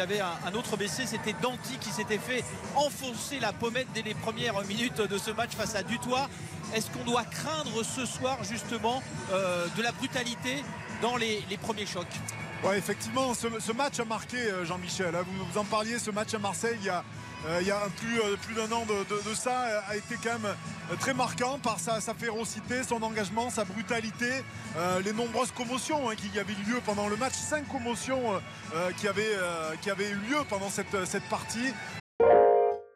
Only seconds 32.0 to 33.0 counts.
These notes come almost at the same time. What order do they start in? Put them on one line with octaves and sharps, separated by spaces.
A#4 C5 D5 F5 G#4